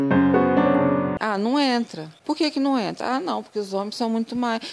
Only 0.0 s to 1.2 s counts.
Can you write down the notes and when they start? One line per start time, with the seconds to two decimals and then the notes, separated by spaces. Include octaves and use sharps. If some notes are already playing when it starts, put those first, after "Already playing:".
Already playing: C#3
0.11 F#2 C5
0.34 B3 F#4
0.57 F#3 D4
0.65 C#4
0.75 C#3 D4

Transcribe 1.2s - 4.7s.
Ah, não entra. Por que, que não entra? Ah, não, porque os homens são muito mais.